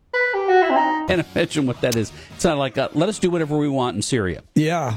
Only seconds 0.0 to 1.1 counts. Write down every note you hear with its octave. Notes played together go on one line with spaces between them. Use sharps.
B4
G4
F#4
E4
C4
D#4